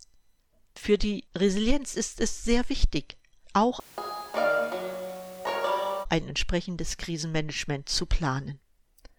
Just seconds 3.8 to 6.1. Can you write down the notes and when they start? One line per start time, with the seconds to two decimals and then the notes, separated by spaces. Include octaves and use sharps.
3.98 G#4
4.34 D#3 A#3 D5 F5
4.72 F#3
5.45 A#4 C#5 A#5
5.64 G3 D5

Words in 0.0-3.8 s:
Für die Resilienz ist es sehr wichtig, auch